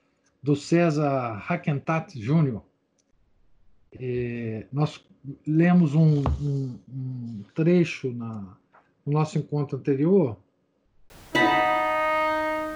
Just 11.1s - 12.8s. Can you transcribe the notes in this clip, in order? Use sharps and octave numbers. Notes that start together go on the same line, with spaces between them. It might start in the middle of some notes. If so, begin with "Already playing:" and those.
D#4 F#5 A5 B5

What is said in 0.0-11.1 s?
do César Hackentat Jr. É, nós lemos um, um, um trecho na, no nosso encontro anterior,